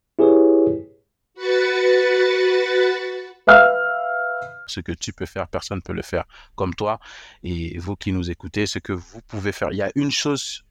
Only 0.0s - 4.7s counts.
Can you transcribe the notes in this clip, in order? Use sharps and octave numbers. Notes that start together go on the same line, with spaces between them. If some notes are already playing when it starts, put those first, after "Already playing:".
E4 G4 G#4 B4 C#5
F#4 B4 A6 C#7
B4 E5 F5 F6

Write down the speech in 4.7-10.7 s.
Ce que tu peux faire, personne ne peut le faire comme toi. Et vous qui nous écoutez, ce que vous pouvez faire, il y a une chose